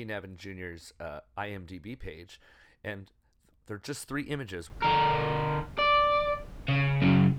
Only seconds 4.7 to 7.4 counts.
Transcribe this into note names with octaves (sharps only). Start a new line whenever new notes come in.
D3 A#4
D5
C#3
F#2 C#3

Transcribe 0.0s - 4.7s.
Navin Jr.'s uh, IMDb page, and they're just three images.